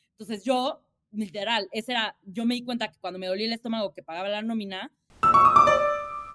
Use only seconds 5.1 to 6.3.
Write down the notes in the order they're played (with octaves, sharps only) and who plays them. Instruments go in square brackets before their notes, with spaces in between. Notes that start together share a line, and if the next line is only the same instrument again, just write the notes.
[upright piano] E6
C#6
D#6
D6
D5